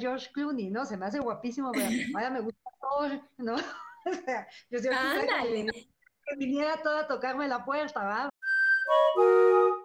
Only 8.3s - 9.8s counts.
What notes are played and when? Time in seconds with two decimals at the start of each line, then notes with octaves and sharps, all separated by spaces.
8.42 G6
8.88 C#5 D#5 B5 C#6
9.16 F#4 A#4 G#5 D#6